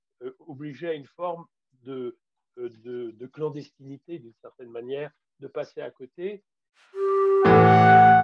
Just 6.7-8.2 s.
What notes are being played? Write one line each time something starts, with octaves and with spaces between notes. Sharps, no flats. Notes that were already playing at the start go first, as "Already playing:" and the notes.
G4
A2 E3 F#5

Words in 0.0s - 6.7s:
euh, obligeait à une forme de, euh, de, de clandestinité d'une certaine manière, de passer à côté,